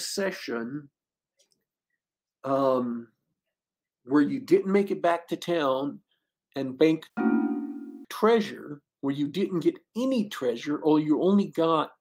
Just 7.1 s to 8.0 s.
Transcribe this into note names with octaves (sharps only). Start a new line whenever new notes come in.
A3 A#3 C#4 D4 E4 F#4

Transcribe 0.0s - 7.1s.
session um, where you didn't make it back to town and bank